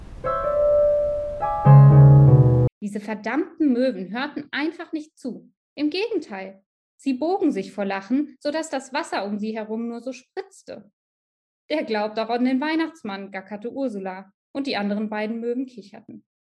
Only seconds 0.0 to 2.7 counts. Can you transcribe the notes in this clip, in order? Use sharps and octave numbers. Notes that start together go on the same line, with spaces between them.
C5 C#5 E5 E6 G6
D5
E5 G#5 D6
C#3 G#3 C5 C6 E7
D#2 C#3
B2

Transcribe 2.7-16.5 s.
Diese verdammten Möwen hörten einfach nicht zu. Im Gegenteil, sie bogen sich vor Lachen, so dass das Wasser um sie herum nur so spritzte. Der glaubt auch an den Weihnachtsmann, gackerte Ursula, und die anderen beiden Möwen kicherten.